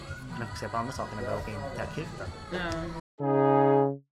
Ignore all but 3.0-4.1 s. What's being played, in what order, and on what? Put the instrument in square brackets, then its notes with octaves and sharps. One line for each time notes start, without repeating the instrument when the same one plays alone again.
[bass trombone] C#3 [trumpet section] D#4 G#4